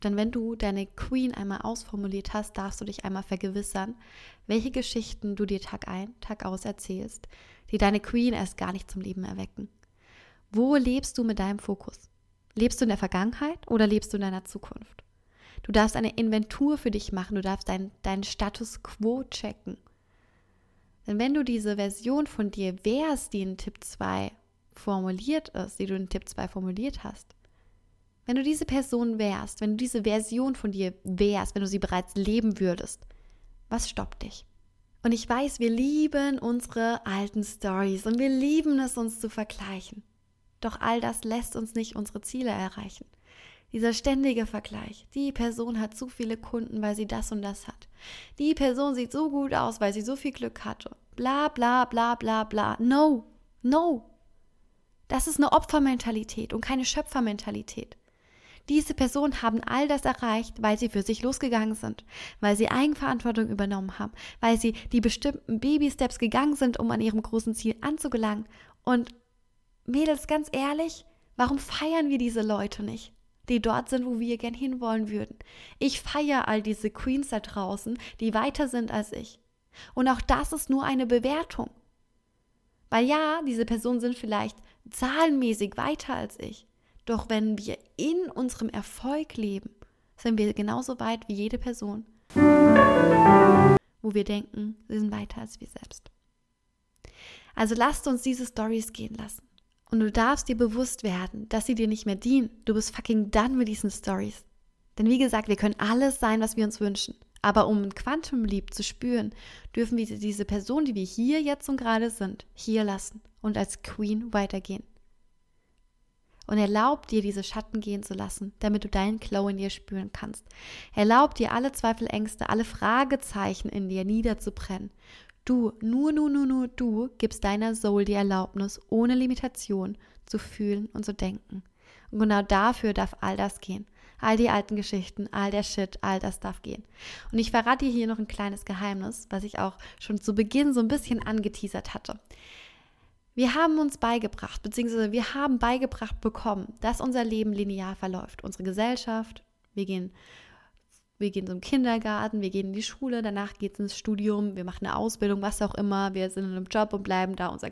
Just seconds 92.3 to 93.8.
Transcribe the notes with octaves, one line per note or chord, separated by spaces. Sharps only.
F#3 D4
D4
A3
C#5
E3 B4
A4
G3 G4
F#4
C#3 G4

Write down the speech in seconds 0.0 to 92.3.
Denn wenn du deine Queen einmal ausformuliert hast, darfst du dich einmal vergewissern, welche Geschichten du dir Tag ein, Tag aus erzählst, die deine Queen erst gar nicht zum Leben erwecken. Wo lebst du mit deinem Fokus? Lebst du in der Vergangenheit oder lebst du in deiner Zukunft? Du darfst eine Inventur für dich machen, du darfst deinen dein Status quo checken. Denn wenn du diese Version von dir wärst, die in Tipp 2 formuliert ist, die du in Tipp 2 formuliert hast, wenn du diese Person wärst, wenn du diese Version von dir wärst, wenn du sie bereits leben würdest, was stoppt dich? Und ich weiß, wir lieben unsere alten Stories und wir lieben es, uns zu vergleichen. Doch all das lässt uns nicht unsere Ziele erreichen. Dieser ständige Vergleich. Die Person hat zu viele Kunden, weil sie das und das hat. Die Person sieht so gut aus, weil sie so viel Glück hatte. Bla bla bla bla bla. No, no. Das ist eine Opfermentalität und keine Schöpfermentalität. Diese Personen haben all das erreicht, weil sie für sich losgegangen sind, weil sie Eigenverantwortung übernommen haben, weil sie die bestimmten Baby-Steps gegangen sind, um an ihrem großen Ziel anzugelangen. Und Mädels, ganz ehrlich, warum feiern wir diese Leute nicht? Die dort sind, wo wir gern hinwollen würden. Ich feiere all diese Queens da draußen, die weiter sind als ich. Und auch das ist nur eine Bewertung. Weil ja, diese Personen sind vielleicht zahlenmäßig weiter als ich. Doch wenn wir in unserem Erfolg leben, sind wir genauso weit wie jede Person,